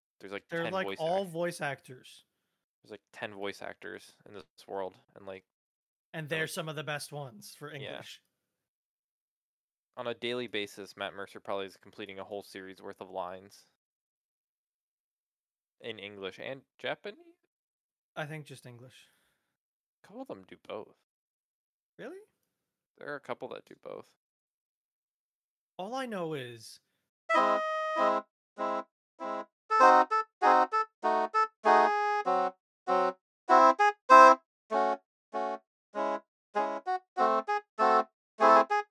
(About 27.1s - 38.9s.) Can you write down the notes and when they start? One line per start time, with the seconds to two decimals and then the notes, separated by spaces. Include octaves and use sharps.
27.30 E5
27.34 G#3 C4 E4 D#5
27.96 G#3 C4 E4
28.58 G#3 C4 E4
29.20 G#3 C4 E4
29.70 A4
29.80 C4 D#4 F#4 C5
30.11 A4
30.42 C4 D#4 F#4 G#4
30.72 A4
31.04 A3 D#4 F#4
31.34 A4
31.65 A3 D#4 F#4 G#4
32.26 F#3 C4 F#4
32.87 F#3 C4 F#4
33.49 C4 E4 F#4
33.80 G#4
34.10 C4 E4 C5
34.71 A3 C#4 F#4
35.33 A3 C#4 F#4
35.94 G#3 C#4 E4
36.55 G#3 C#4 E4 G#4
36.87 F#4
37.17 A3 C4 F#4
37.48 G#4
37.79 A3 C4 F#4 A4
38.39 A3 C4 E4 G#4
38.48 A4
38.55 G#4
38.70 G#4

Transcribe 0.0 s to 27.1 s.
there's like They're 10 like voice all act- voice actors. there's like ten voice actors in this world, and like And they're some of the best ones for English. Yeah. English. on a daily basis, Matt Mercer probably is completing a whole series worth of lines in English and Japanese. I think just English. A couple of them do both. Really? There are a couple that do both. All I know is